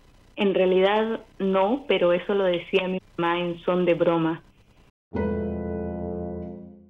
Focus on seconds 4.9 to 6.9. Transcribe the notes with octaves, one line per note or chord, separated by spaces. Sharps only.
E1 F2 A3 B4